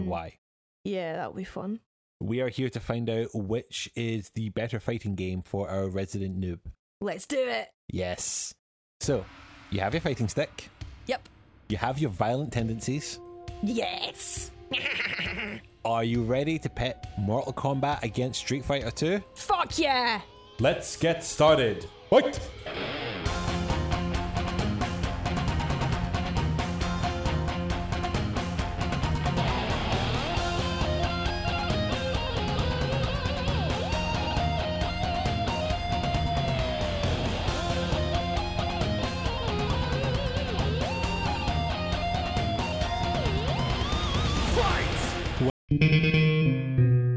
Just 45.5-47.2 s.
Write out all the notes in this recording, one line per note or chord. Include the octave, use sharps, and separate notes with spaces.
D3
D#3
D#3
D#3
D#3
C3
B2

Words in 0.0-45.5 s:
Mm. why. Yeah, that'll be fun. We are here to find out which is the better fighting game for our resident noob. Let's do it. Yes. So, you have your fighting stick, Yep. you have your violent tendencies. Yes. Are you ready to pit Mortal Kombat against Street Fighter 2? Fuck yeah. Let's get started. Fight!